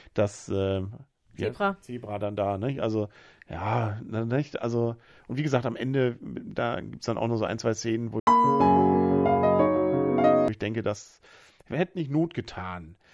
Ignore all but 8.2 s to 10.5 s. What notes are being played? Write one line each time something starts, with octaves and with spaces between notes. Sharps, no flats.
A#3 B5
C#3
F#2 G#5
F#3
A#3
C#3
F#2 F5
F#3 D#5
D#4 C#5
F#3
C#3
B3
F5
D#4 D#5